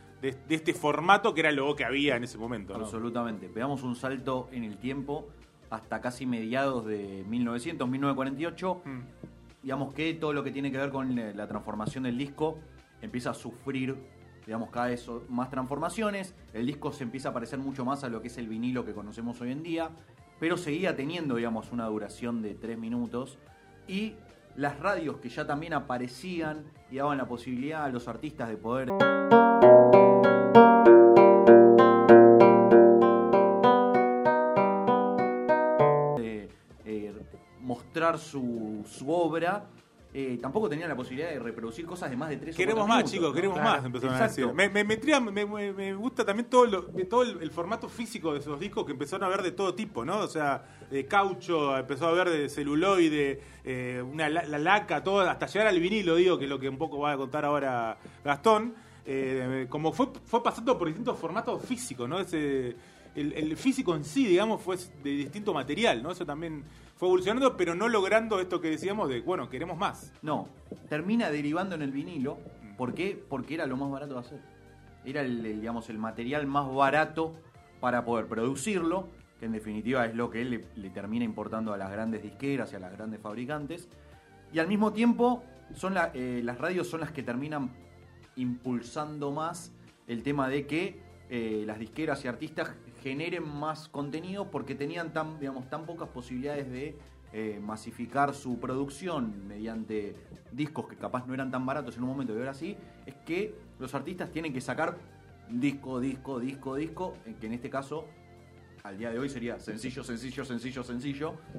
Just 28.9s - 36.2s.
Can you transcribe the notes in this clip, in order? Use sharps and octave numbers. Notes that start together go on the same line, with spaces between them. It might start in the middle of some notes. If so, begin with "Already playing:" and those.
Already playing: G3
C#4
A#3
B2
G3
C#4
A#3
A#2
G3
A#2
C4
A#2
G3
A#2
C4
G3
B3
F#4
D#4
G3
B3
F#4
D#4
D3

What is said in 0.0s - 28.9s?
de- de este formato que era lo que había en ese momento. ¿no? Absolutamente. Pegamos un salto en el tiempo hasta casi mediados de 1900, 1948. Mm. Digamos que todo lo que tiene que ver con eh, la transformación del disco empieza a sufrir, digamos, cada vez más transformaciones. El disco se empieza a parecer mucho más a lo que es el vinilo que conocemos hoy en día. pero seguía teniendo, digamos, una duración de 3 minutos. Y las radios que ya también aparecían y daban la posibilidad a los artistas de poder